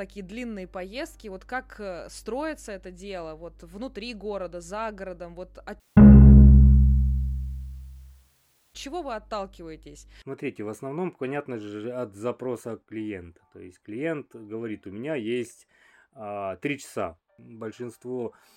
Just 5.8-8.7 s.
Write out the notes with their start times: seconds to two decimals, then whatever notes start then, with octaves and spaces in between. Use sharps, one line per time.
5.97 C2 G#3